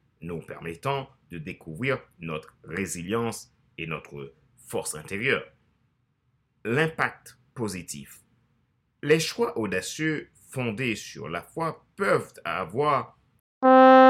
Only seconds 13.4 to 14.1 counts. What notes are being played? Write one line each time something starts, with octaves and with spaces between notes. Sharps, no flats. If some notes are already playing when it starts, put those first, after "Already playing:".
C4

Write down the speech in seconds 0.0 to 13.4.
nous permettant de découvrir notre résilience et notre force intérieure. L'impact positif. Les choix audacieux fondés sur la foi peuvent avoir